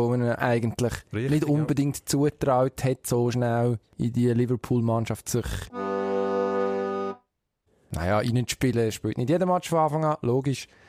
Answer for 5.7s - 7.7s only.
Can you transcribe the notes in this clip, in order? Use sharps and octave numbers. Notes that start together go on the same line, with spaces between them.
G2 B3